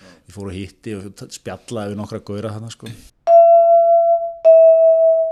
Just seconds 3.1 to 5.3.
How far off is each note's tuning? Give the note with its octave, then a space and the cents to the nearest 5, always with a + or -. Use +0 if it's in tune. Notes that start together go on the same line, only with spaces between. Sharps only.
E5 +40
E5 -20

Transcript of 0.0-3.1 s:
Við fórum að hitti og spjallaði við nokkra gauðra hana sko.